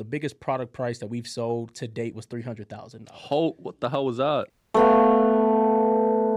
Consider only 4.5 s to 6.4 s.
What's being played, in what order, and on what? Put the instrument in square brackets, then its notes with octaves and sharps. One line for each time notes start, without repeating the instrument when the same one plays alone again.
[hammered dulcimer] A3 B3 F5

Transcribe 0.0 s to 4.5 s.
The biggest product price that we've sold to date was three hundred thousand dollars. oh, what the hell was that?